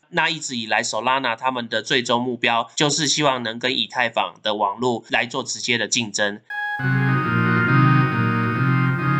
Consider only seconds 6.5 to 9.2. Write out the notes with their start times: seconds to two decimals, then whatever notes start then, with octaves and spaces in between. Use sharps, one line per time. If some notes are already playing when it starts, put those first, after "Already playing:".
Already playing: G#5
6.79 C3 F#3 F#5
6.95 G#4
7.08 D#4
7.23 A#2 F3
7.45 F#4
7.56 F4
7.67 C3 D#3 F#3 D#4
8.10 A#2 F#3
8.55 C3 F3
8.98 C#3 F3 D#4